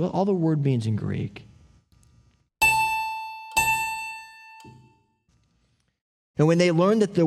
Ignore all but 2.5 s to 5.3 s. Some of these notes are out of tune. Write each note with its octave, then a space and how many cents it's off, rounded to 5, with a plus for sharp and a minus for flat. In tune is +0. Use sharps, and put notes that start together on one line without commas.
A5 +5
A5 +15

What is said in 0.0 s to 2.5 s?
what all the word means in Greek.